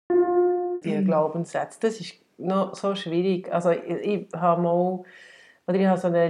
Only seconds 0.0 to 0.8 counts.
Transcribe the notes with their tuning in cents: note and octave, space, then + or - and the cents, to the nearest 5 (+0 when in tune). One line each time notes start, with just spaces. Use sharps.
F4 +25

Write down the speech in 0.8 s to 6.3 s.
die mhm. Glaubenssätze. Das ist noch so schwierig. Also ich, ich habe mal oder ich habe so eine